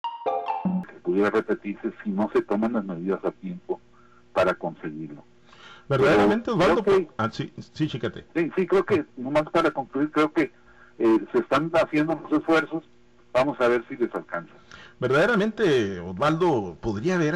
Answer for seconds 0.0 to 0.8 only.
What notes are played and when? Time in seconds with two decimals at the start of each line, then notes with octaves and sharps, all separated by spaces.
0.04 A#5
0.26 A4 C5 F5 G5 G#5 D6
0.46 G5 A5 C6
0.65 F#3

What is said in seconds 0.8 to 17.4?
que pudiera repetirse si no se toman las medidas a tiempo para conseguirlo. Verdaderamente, Osvaldo. ah, sí, sí. Sí, sí, creo que, nomás para concluir, creo que eh, se están haciendo los esfuerzos. Vamos a ver si les alcanza. Verdaderamente, Osvaldo, podría haber